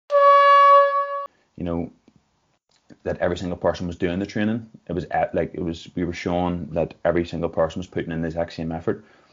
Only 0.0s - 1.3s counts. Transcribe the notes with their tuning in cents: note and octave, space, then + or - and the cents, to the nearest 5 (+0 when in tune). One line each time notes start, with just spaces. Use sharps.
C#5 +30